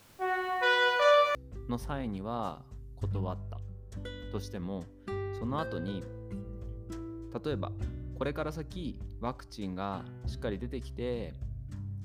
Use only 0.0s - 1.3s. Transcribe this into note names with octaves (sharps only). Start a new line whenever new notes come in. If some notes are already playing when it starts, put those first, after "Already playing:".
F#4
B4
D5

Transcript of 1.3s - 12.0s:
の際には断ったとしてもその後に例えばこれから先ワクチンがしっかり出てきて